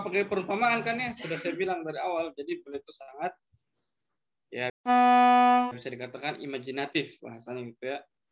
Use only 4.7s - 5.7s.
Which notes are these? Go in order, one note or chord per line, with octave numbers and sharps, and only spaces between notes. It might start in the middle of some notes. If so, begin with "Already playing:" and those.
B3